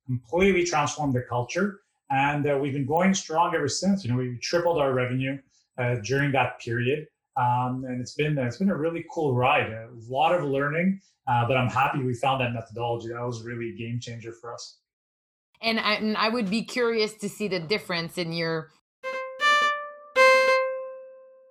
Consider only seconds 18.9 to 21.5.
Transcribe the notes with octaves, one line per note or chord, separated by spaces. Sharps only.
C5
D5
C5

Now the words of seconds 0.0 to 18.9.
completely transformed the culture. And uh, we've been going strong ever since. You know, we tripled our revenue uh, during that period. Um, and it's been it's been a really cool ride. A lot of learning, uh, but I'm happy we found that methodology. That was really a game changer for us. And I, and I would be curious to see the difference in your